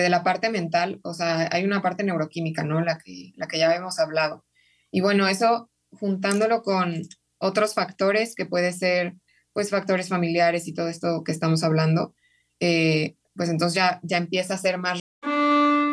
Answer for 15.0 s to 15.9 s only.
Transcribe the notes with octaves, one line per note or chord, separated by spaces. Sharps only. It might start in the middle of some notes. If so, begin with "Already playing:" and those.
D4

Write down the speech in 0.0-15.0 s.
de la parte mental, o sea, hay una parte neuroquímica, ¿no? La que, la que ya habíamos hablado. Y bueno, eso juntándolo con otros factores que puede ser, pues, factores familiares y todo esto que estamos hablando, eh, pues entonces ya, ya empieza a ser más